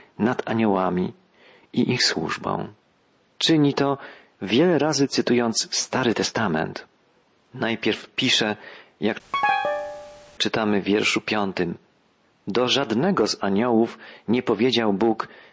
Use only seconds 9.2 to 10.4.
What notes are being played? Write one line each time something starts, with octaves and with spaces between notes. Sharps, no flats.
C#6
G#5
G5
D5